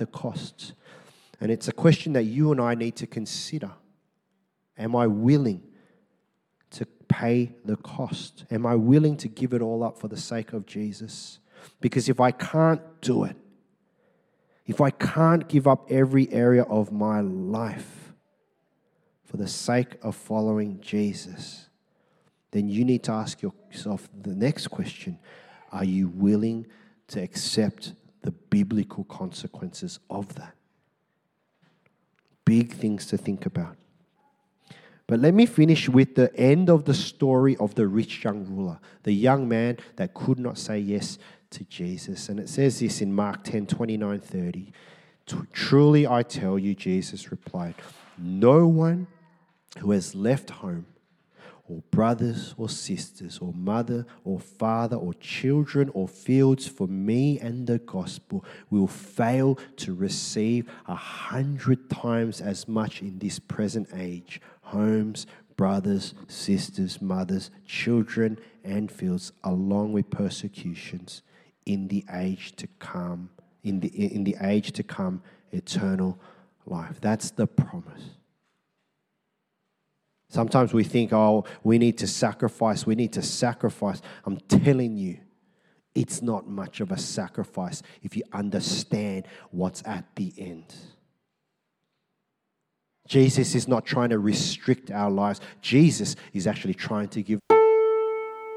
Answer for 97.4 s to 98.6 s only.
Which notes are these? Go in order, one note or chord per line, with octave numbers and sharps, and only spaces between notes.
A4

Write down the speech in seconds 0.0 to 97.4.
the costs. And it's a question that you and I need to consider. Am I willing to pay the cost? Am I willing to give it all up for the sake of Jesus? Because if I can't do it, if I can't give up every area of my life for the sake of following Jesus, then you need to ask yourself the next question Are you willing to accept the biblical consequences of that? Big things to think about. But let me finish with the end of the story of the rich young ruler, the young man that could not say yes to Jesus. And it says this in Mark 10 29 30. Truly I tell you, Jesus replied, no one who has left home or brothers or sisters, or mother or father, or children or fields for me and the gospel will fail to receive a hundred times as much in this present age homes, brothers, sisters, mothers, children, and fields, along with persecutions in the age to come, in the, in the age to come, eternal life. That's the promise. Sometimes we think, oh, we need to sacrifice, we need to sacrifice. I'm telling you, it's not much of a sacrifice if you understand what's at the end. Jesus is not trying to restrict our lives, Jesus is actually trying to give